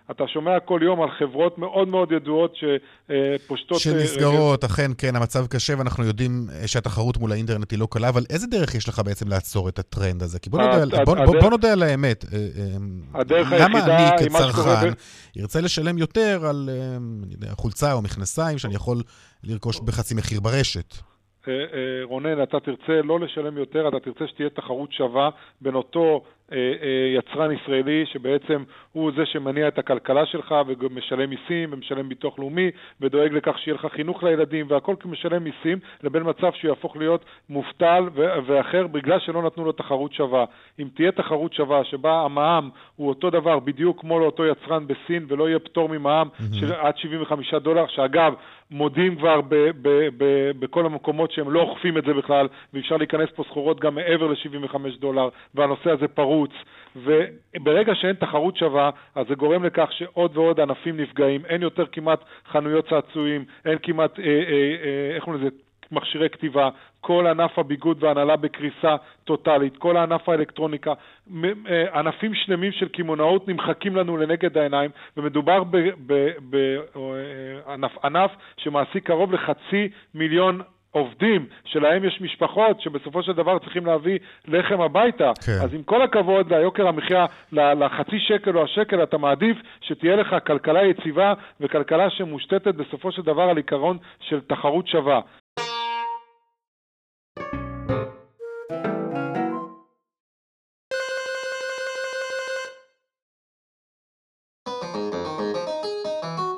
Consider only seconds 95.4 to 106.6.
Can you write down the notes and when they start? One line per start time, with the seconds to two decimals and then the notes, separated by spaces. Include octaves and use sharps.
95.57 A#3
97.37 C#5 D5
97.53 B1 C#4
97.89 A2 C3 G#3 A3
98.40 A#4
98.70 E3 C4 E5
98.84 E2 G3 A3
99.11 C#3 C#4 F5
99.35 F#3 A#3 E4 F#5
99.51 C6
100.91 C5 F#6
104.66 B3
104.82 F3
104.94 G#2
105.12 F2
105.25 D#3
105.38 G#2
105.54 F3
105.67 D#4
105.83 G#4
106.05 D#4
106.22 E3
106.37 F#4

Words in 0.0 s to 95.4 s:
אתה שומע כל יום על חברות מאוד מאוד ידועות שפושטות... שנסגרות, אכן, כן, המצב קשה, ואנחנו יודעים שהתחרות מול האינטרנט היא לא קלה, אבל איזה דרך יש לך בעצם לעצור את הטרנד הזה? כי בוא נודה, הד... בוא, בוא, בוא נודה על האמת. הדרך למה אני כצרכן ארצה לשלם יותר על יודע, חולצה או מכנסיים שאני יכול לרכוש בחצי מחיר ברשת? רונן, אתה תרצה לא לשלם יותר, אתה תרצה שתהיה תחרות שווה בין אותו אה, אה, יצרן ישראלי שבעצם הוא זה שמניע את הכלכלה שלך ומשלם מיסים ומשלם ביטוח לאומי ודואג לכך שיהיה לך חינוך לילדים והכל משלם מיסים לבין מצב שהוא יהפוך להיות מובטל ואחר בגלל שלא נתנו לו תחרות שווה. אם תהיה תחרות שווה שבה המע"מ הוא אותו דבר בדיוק כמו לאותו יצרן בסין ולא יהיה פטור ממע"מ mm-hmm. של עד 75 דולר, שאגב מודים כבר ב- ב- ב- בכל המקומות שהם לא אוכפים את זה בכלל ואפשר להיכנס פה סחורות גם מעבר ל-75 דולר והנושא הזה פרוץ בחוץ, וברגע שאין תחרות שווה, אז זה גורם לכך שעוד ועוד ענפים נפגעים, אין יותר כמעט חנויות צעצועים, אין כמעט, אה, אה, אה, איך קוראים לזה, מכשירי כתיבה, כל ענף הביגוד והנהלה בקריסה טוטאלית, כל הענף האלקטרוניקה, אה, ענפים שלמים של קמעונאות נמחקים לנו לנגד העיניים, ומדובר בענף שמעסיק קרוב לחצי מיליון עובדים, שלהם יש משפחות שבסופו של דבר צריכים להביא לחם הביתה. כן. אז עם כל הכבוד ליוקר המחיה, לחצי שקל או השקל, אתה מעדיף שתהיה לך כלכלה יציבה וכלכלה שמושתתת בסופו של דבר על עיקרון של תחרות שווה.